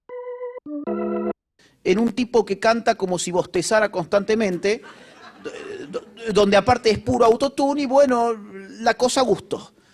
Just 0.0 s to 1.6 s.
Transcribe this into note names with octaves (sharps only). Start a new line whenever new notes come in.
B4
D4
G#3 F4 B4 E5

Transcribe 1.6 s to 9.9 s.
en un tipo que canta como si bostezara constantemente, donde aparte es puro autotune y bueno, la cosa gustó,